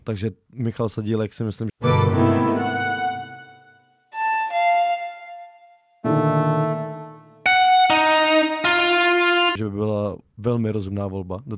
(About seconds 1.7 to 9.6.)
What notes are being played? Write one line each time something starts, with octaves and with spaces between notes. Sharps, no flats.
G1 B2 A#3 A4 B4 D6
G#2 C3 D#3 A3 B3 E4
F#5
A5
F5
A#2 D3 D#3 A3
F#5
D#4
F4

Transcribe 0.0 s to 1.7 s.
takže Michal Sadílek si myslím,